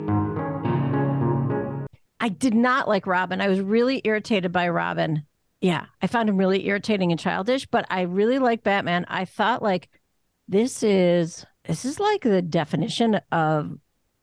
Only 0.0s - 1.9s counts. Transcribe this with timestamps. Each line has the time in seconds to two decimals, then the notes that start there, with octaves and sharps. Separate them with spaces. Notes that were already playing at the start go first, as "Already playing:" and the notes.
Already playing: D#3 G#3
0.08 G#2
0.36 D#3 C#4
0.65 A#2 C#3 F3
0.93 G#3 C#4
1.21 A#2
1.50 G#3 C#4